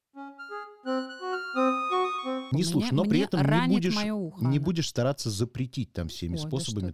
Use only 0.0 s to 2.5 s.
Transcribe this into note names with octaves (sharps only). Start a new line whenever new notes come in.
C#4
F6
G#4
C4 F#6
F#6
F#4
F6
C4 D#6
F#4 C#6
D#6
C#6
C4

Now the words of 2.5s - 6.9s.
Не слушай, но при этом не будешь, ухо не будешь стараться запретить там всеми Ой, да способами ты.